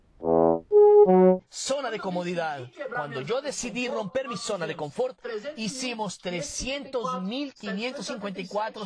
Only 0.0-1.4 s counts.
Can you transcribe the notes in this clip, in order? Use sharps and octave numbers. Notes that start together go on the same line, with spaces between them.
E2
G#4
F#3